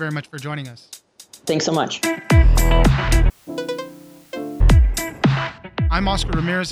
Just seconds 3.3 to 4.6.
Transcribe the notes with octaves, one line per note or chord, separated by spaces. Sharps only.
D3 F3 C4 E4
B4
B4
C5
D3 A3 D4 F4 C5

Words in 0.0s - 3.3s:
very much for joining us. Thanks so much.